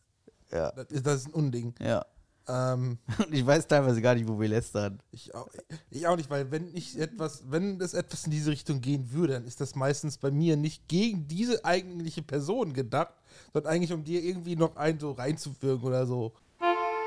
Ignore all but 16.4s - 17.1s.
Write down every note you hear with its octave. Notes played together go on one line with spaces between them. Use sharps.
F4 A4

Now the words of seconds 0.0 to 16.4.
Ja, das, ist, das ist ein Unding. ja. Ähm, Und ich weiß teilweise gar nicht, wo wir lästern. ich, auch, ich auch nicht, weil wenn ich etwas, wenn es etwas in diese Richtung gehen würde, dann ist das meistens bei mir nicht gegen diese eigentliche Person gedacht, sondern eigentlich um dir irgendwie noch einen so reinzuwirken oder so.